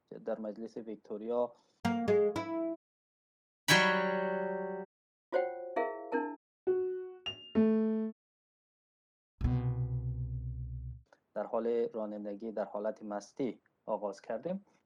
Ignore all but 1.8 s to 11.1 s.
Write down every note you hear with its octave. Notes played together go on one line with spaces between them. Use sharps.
A#3
G#3
E4
F#3 G3 C#5 G5 B5
F4 F#4 C5 C#5 F#5 G5
E4 G#4 A#4 E5 F5
D4 E4 A#4 A5
F#4
F7
A3
C2 B2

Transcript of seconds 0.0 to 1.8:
در مجلس ویکتوریا